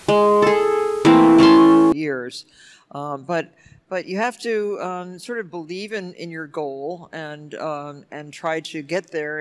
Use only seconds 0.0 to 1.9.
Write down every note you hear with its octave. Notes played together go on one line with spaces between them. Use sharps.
G#3
G#4 A4
E3 A3 A#3 C4
A3 C#4 A5 C6